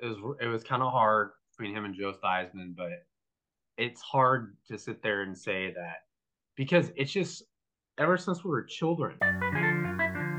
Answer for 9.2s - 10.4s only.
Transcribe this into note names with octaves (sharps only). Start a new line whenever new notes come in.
F#2 D5
B4
D3 F3 G#4
A4
F#2 F4
E4
F3 D4
D3